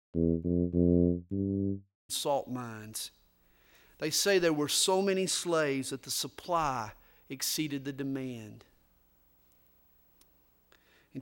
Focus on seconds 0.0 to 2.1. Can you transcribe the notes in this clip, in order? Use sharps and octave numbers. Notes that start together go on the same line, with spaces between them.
E2
F2
F2
G2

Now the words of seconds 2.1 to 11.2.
salt mines. They say there were so many slaves that the supply exceeded the demand. In